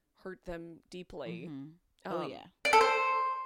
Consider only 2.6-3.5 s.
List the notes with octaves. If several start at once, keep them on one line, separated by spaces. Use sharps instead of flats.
D5
A4
C5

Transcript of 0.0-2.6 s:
hurt them deeply. Oh Um, yeah.